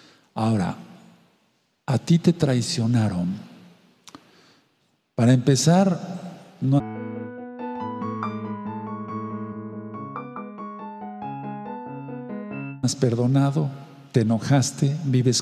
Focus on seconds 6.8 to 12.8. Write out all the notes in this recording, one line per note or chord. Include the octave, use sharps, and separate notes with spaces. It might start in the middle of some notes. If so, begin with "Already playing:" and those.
Already playing: A2 F#5
B3
B3
B3
B3 A5
A5
A2 B5
A2 C#6
G#3 D6
G#3 B5
A2 A5
G#3 C#6
A2 C#6
G#3
A2
G#3
C#3 C#6
B3 D6
G#3 D6
G#3 C#6
G#3 A5
G#3 F#5
C#3 G#5
G#3 G#5
B3 A5
C#3
B3
G#3
C#3